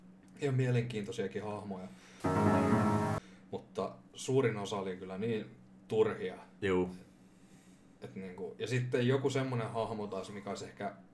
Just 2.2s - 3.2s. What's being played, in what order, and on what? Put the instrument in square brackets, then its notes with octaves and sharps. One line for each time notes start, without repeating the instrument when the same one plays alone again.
[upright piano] F#2 [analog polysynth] D#3
[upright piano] G#2
F#2
[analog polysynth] F#3 A3 C#4 G#4
[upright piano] A2
[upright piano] G#2 [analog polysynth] D#3